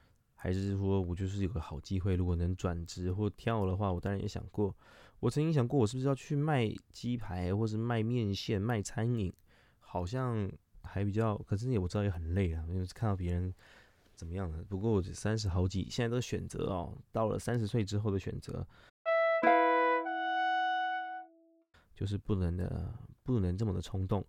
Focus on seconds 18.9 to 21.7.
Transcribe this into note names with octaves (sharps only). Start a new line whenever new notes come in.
E5
E4 B4 F5
F#5